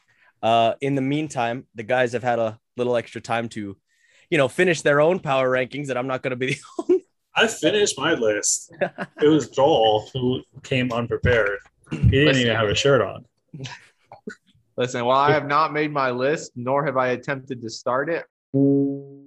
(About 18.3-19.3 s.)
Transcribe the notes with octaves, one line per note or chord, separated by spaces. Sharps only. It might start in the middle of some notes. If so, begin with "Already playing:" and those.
C#3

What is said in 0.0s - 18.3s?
Uh, in the meantime, the guys have had a little extra time to, you know, finish their own power rankings, and I'm not going to be the only I finished my list. It was Joel who came unprepared. He didn't Listen. even have a shirt on. Listen, while I have not made my list, nor have I attempted to start it,